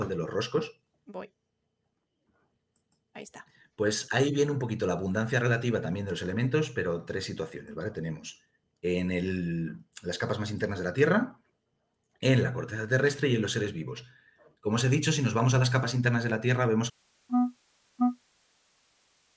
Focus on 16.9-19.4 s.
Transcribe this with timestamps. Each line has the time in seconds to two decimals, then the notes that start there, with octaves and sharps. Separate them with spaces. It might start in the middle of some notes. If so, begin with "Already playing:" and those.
17.32 B3
18.00 B3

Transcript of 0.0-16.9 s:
el de los roscos, Voy. Ahí está. Pues ahí viene un poquito la abundancia relativa también de los elementos, pero tres situaciones, ¿vale? Tenemos en el- las capas más internas de la Tierra, en la corteza terrestre y en los seres vivos. Como os he dicho, si nos vamos a las capas internas de la Tierra, vemos